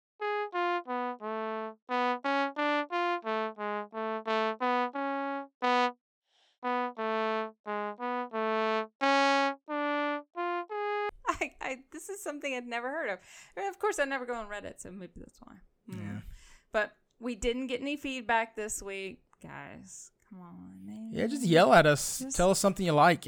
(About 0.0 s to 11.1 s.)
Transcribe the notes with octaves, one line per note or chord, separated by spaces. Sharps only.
G#4
F4
B3
A3
B3
C#4
D4
F4
A3
G#3
A3
A3
B3
C#4
B3
B3
A3
G#3
B3
A3
C#4
D4
F4
G#4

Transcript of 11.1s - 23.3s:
I, I this is something I'd never heard of. I mean, of course, I never go on Reddit, so maybe that's why. Hmm. But we didn't get any feedback this week, guys. Come on, man. Yeah, just yell at us. Just- Tell us something you like.